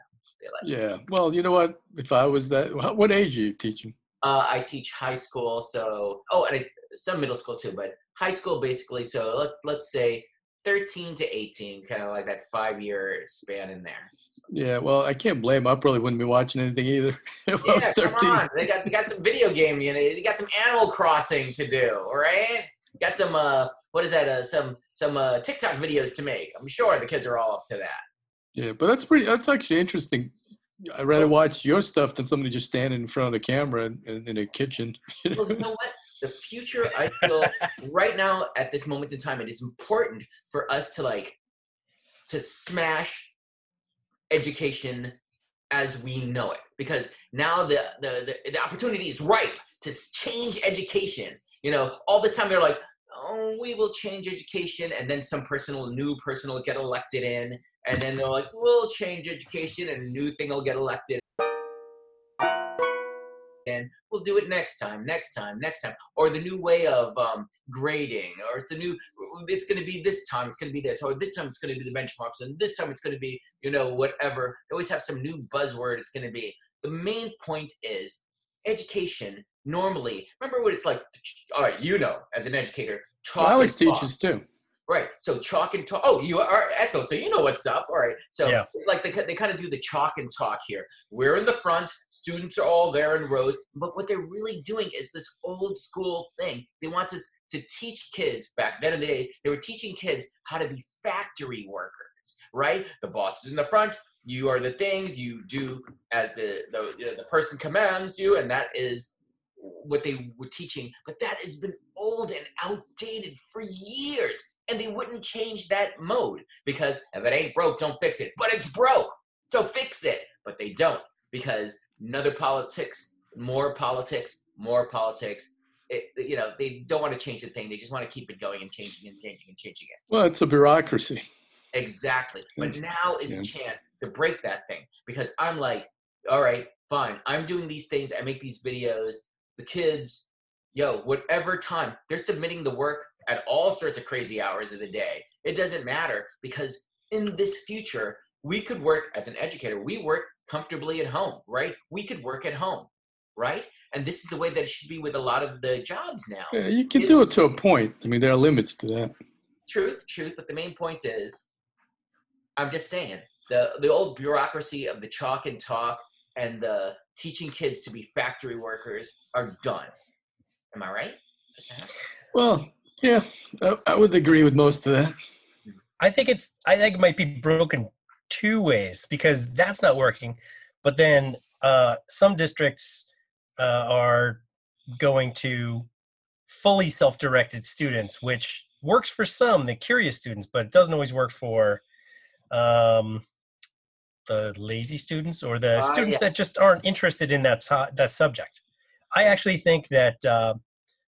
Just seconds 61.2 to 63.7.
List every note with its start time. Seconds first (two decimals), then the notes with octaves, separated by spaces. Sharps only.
61.39 A#4 D5 G5 D#6
62.39 F4 E5 F#5 G#5 A#5 D6
62.79 B4 C#6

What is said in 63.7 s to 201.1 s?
in. We'll do it next time, next time, next time, or the new way of um, grading, or it's the new. It's going to be this time. It's going to be this, or this time it's going to be the benchmarks, and this time it's going to be you know whatever. They always have some new buzzword. It's going to be. The main point is education. Normally, remember what it's like. All right, you know, as an educator, talk. Alex and talk. teaches too. Right. So chalk and talk. Oh, you are excellent. So you know what's up. All right. So Yeah. like they, they kind of do the chalk and talk here. We're in the front. Students are all there in rows. But what they're really doing is this old school thing. They want us to teach kids back then in the days. They were teaching kids how to be factory workers. Right. The boss is in the front. You are the things you do as the the, the person commands you, and that is what they were teaching. But that has been old and outdated for years and they wouldn't change that mode because if it ain't broke, don't fix it. But it's broke, so fix it. But they don't because another politics, more politics, more politics. It, you know, they don't want to change the thing. They just want to keep it going and changing and changing and changing it. Well, it's a bureaucracy. Exactly. But now is Yeah. the chance to break that thing because I'm like, all right, fine. I'm doing these things. I make these videos. The kids, yo, whatever time they're submitting the work at all sorts of crazy hours of the day. It doesn't matter because in this future, we could work as an educator. We work comfortably at home, right? We could work at home, right? And this is the way that it should be with a lot of the jobs now Yeah, you can do it to a point. I mean, there are limits to that. truth, truth. But the main point is, I'm just saying the the old bureaucracy of the chalk and talk and the teaching kids to be factory workers are done. Am I right? Well, yeah, I, I would agree with most of that. I think it's I think it might be broken two ways because that's not working, but then uh, some districts uh, are going to fully self-directed students, which works for some, the curious students, but it doesn't always work for um, the lazy students or the Ah, students yeah. that just aren't interested in that to- that subject. I actually think that uh,